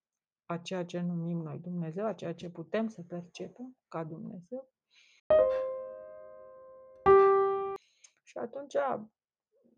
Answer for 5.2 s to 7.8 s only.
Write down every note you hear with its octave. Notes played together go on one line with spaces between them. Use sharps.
D#5
C5
G4